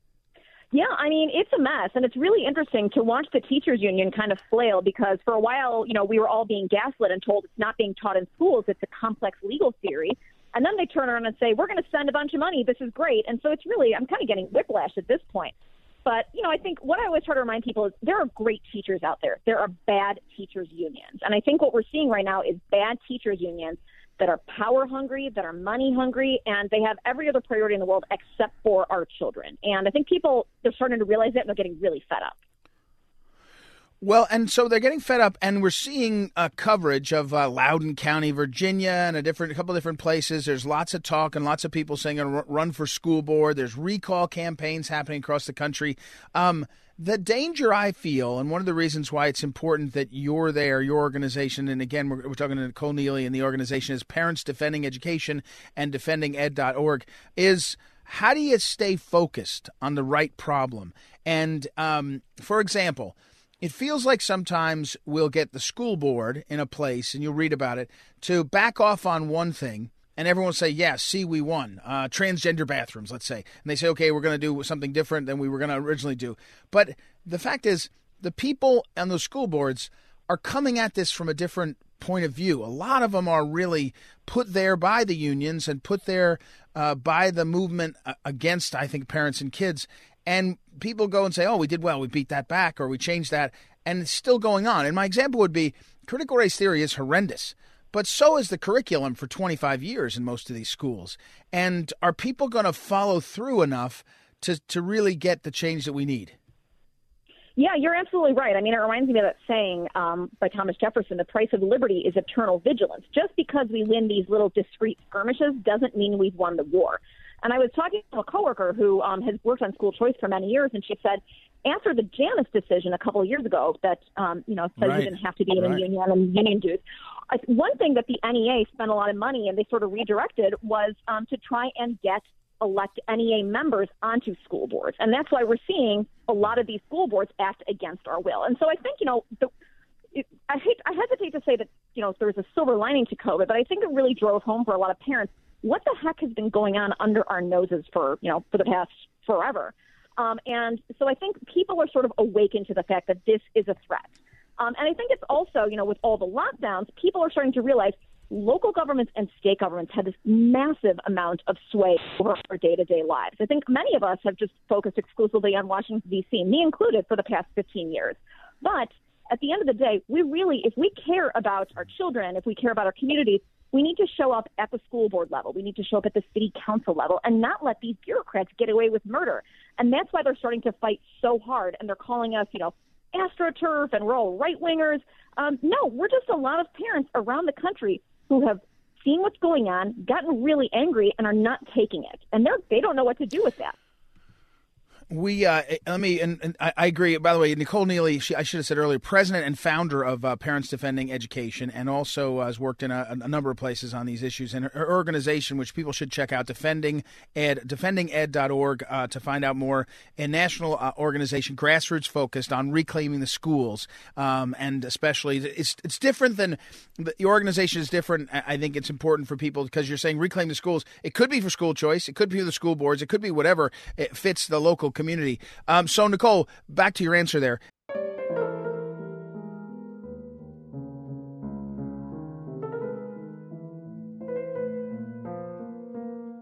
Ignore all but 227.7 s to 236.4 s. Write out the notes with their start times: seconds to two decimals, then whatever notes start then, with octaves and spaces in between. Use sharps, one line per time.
227.89 C#5
227.95 G3 D5
228.18 C5
228.30 E3
228.36 A#4
228.41 A4
228.65 E3 A#4
228.99 G3
229.34 G#3
229.69 B3
230.03 D#2 B4
230.38 D#2
230.73 C#3
231.08 C#3
231.42 C#2
231.78 C#3
232.12 D#3
232.47 C3
232.62 A4
232.72 A#4
232.81 G#3 B4
233.16 D#3
233.51 E3
233.85 A2
234.21 E3 C5
234.28 B4
234.36 C5
234.55 A2 B4
234.91 A#2
235.25 F3
235.59 A#3
235.94 A#3